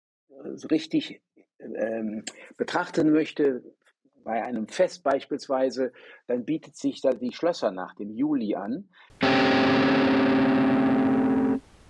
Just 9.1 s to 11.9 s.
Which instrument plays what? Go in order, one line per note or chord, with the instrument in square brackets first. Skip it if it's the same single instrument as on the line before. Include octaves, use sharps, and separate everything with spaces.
[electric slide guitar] A3 C4 C#4 G4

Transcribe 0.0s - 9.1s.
äh, richtig ähm, betrachten möchte, bei einem Fest beispielsweise, dann bietet sich da die Schlössernacht im Juli an.